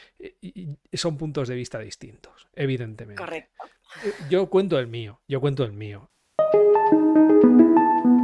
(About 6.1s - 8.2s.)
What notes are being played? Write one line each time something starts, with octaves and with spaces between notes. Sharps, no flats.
D#5
G#4
A5
D#4
D#4
G#4
B3
E4
A5
B3